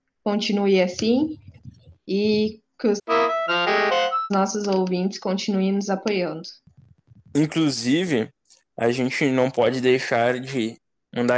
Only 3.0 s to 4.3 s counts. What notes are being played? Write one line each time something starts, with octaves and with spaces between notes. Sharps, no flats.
A#3 E4 D#6
E5
F3 F6
G#3 A3 G4
C5 F5 F#5
E6